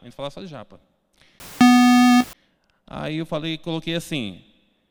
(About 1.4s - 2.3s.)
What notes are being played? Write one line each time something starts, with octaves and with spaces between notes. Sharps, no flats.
B3